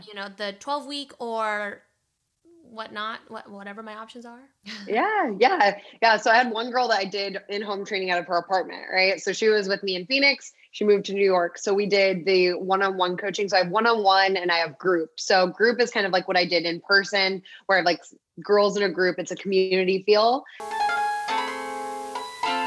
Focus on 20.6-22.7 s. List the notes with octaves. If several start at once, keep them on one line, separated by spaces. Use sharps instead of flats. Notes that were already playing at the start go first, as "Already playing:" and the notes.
Already playing: A3 G#4
A5
G#5
F5
G#5
A3 C4 G#4 A5
B5
C6
B5
C4 F4 A4 B5